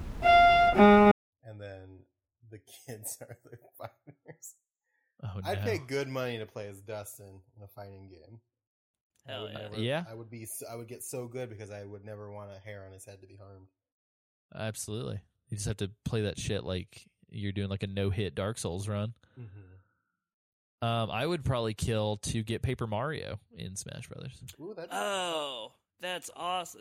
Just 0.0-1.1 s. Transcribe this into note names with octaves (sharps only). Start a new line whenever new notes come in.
F5
G#3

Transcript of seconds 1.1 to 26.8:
and then the kids are the fighters. Oh no. I'd pay good money to play as Dustin in a fighting game. Hell would yeah. never- Yeah. I would be. I would get so good because I would never want a hair on his head to be harmed. Absolutely. You just have to play that shit like you're doing like a no hit Dark Souls run. Um, I would probably kill to get Paper Mario in Smash Brothers. Ooh, that's Oh, that's awesome.